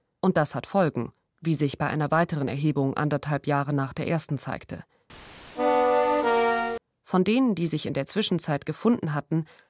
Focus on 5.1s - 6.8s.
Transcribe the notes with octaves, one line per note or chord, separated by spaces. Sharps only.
B3 D4
A#3 F#4 A#4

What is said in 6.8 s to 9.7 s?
Von denen, die sich in der Zwischenzeit gefunden hatten,